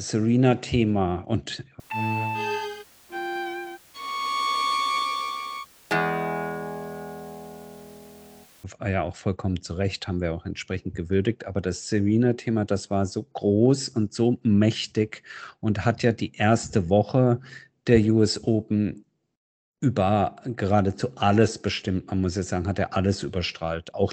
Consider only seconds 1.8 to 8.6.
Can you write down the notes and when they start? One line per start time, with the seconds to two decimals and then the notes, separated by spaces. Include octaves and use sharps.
1.92 A2 A5
2.32 G#4 G6
3.10 F4 G5
4.01 C#6 D6
5.91 E2 G#3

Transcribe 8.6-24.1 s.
ja auch vollkommen zu Recht haben wir auch entsprechend gewürdigt, aber das Serena-Thema, das war so groß und so mächtig und hat ja die erste Woche der US Open über geradezu alles bestimmt. Man muss ja sagen, hat er alles überstrahlt, auch